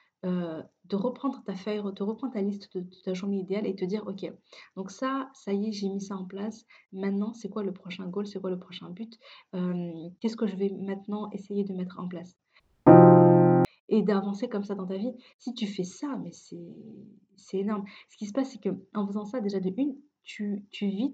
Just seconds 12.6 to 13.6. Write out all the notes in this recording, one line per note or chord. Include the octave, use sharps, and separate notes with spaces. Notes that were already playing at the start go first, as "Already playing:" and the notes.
C3 F3 C4 D#4 F#4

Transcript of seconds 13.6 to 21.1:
Et d'avancer comme ça dans ta vie. Si tu fais ça, mais c'est énorme. Ce qui se passe, c'est que en faisant ça, déjà de une, tu, tu vis